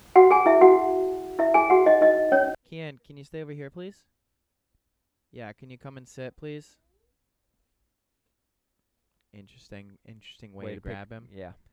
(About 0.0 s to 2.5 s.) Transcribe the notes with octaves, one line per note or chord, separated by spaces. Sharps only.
F#4 F#5
G#4 G#5
E4 E5
F#4 F#5
E4 E5
G#4 G#5
F#4 F#5
D#4 D#5
D#4 D#5
C#4 C#5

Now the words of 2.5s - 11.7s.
Kian, can you stay over here, please? Yeah, can you come and sit, please? Interesting, interesting way, to, pick- grab him. Yeah.